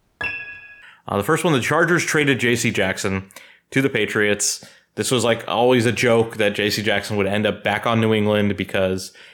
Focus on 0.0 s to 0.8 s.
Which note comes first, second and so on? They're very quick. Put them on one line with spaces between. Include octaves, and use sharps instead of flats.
G#6 E7 D#7